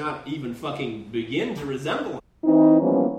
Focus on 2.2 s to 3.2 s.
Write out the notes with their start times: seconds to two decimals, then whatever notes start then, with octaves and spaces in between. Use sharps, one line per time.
2.45 E3 C4 D#4
2.81 E3 F3 G3 A#3 B3 C#4